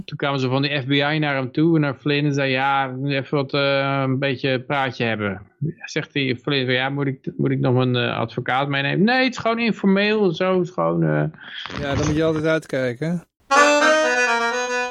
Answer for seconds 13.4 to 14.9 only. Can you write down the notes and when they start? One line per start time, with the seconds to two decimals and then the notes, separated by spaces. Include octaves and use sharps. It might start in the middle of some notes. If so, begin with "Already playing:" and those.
13.51 C#4
13.56 A3 B3 D4
13.80 A#3 C4 D#4
14.04 B3
14.16 B3
14.27 A#3
14.39 A#3
14.51 B3
14.67 B3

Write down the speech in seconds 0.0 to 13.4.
Toen kwamen ze van de FBI naar hem toe, naar Flynn en zei ja, even wat, eh, een beetje praatje hebben. Zegt hij, Flynn, ja, moet ik, moet ik nog een eh, advocaat meenemen? Nee, het is gewoon informeel, zo, het is gewoon... eh, Ja, dan moet je altijd uitkijken.